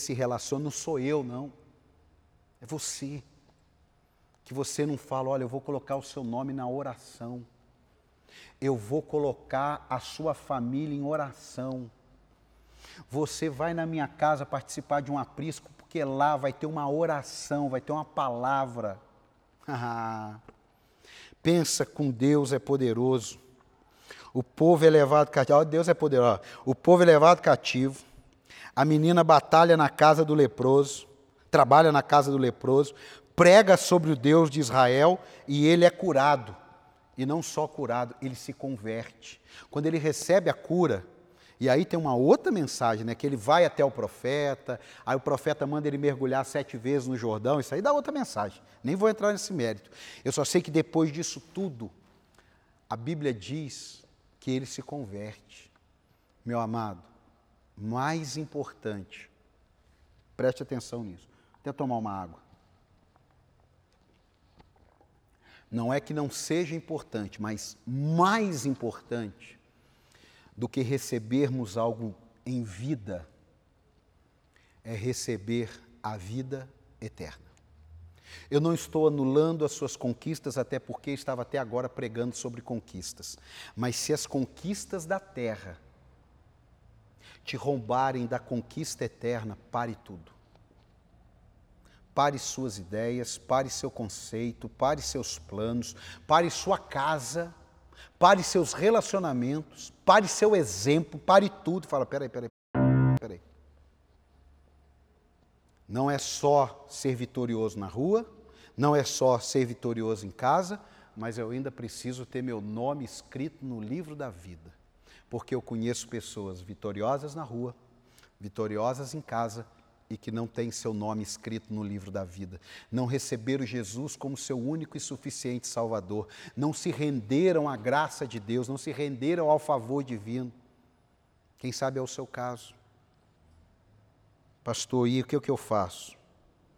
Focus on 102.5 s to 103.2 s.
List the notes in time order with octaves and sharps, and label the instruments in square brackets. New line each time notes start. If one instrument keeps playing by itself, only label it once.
[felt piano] C2